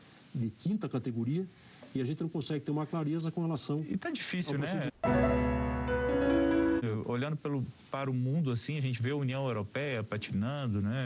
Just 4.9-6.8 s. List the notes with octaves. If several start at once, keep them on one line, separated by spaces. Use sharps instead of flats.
C#2 B2 B3 E5
C#5
E5
B4
C#4
C#4
E4
E4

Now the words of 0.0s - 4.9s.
de quinta categoria, e a gente não consegue ter uma clareza com relação. E tá difícil, né?